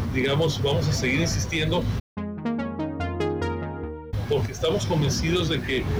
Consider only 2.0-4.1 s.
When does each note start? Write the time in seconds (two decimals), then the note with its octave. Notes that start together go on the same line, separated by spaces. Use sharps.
2.17 F2 G#3
2.37 D#3
2.45 A#3
2.58 F2 C#4
2.79 D#3 D#4
3.00 F2 F4
3.20 D#3 G#4
3.41 F2 A#4
3.62 D#3
3.83 D#2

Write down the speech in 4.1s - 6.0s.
porque estamos convencidos de que